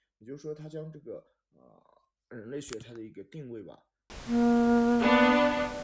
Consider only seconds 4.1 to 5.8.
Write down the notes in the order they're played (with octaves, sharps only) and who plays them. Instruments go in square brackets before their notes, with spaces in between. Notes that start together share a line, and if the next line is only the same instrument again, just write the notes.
[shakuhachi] A#3
[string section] B3 D4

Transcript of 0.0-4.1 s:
也就是说，他将这个呃人类学它的一个定位吧，